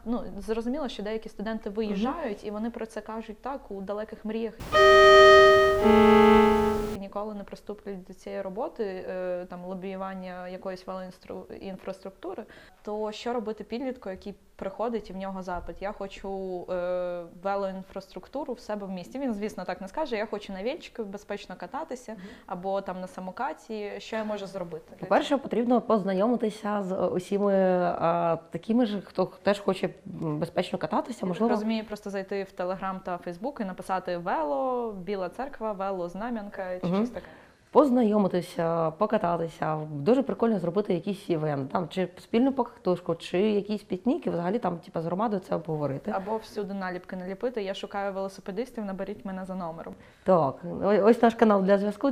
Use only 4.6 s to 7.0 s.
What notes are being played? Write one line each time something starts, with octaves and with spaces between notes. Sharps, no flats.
G4 D#5
A3 G#4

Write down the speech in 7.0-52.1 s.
і ніколи не приступлять до цієї роботи, е, там лобіювання якоїсь велоінфраструктури. То що робити підлітку, який приходить і в нього запит? Я хочу е, велоінфраструктуру в себе в місті. Він, звісно, так не скаже. Я хочу на вільчику безпечно кататися або там на самокаті. Що я можу зробити? По-перше, потрібно познайомитися з усіми а, такими ж, хто теж хоче безпечно кататися. Я Можливо, розумію, просто зайти в Телеграм та Фейсбук і написати вело, Біла церква, вело, знам'янка чи Мгм. щось таке. познайомитися, покататися. Дуже прикольно зробити якийсь івент, там чи спільну покатушку, чи якийсь пікнік, і взагалі там, типу, з громадою це обговорити. Або всюди наліпки наліпити. Я шукаю велосипедистів, наберіть мене за номером. Так, ось наш канал для зв'язку.